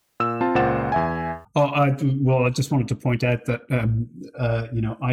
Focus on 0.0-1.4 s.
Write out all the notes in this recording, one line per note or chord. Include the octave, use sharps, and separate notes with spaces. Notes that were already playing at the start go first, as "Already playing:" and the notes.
A#2 E6 E7
C4 F4 A5
C#2 A#2 C5 F#5 A6 E7
E2 E5 G#5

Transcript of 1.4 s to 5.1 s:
Oh, I, well, I just wanted to point out that um, uh, you know I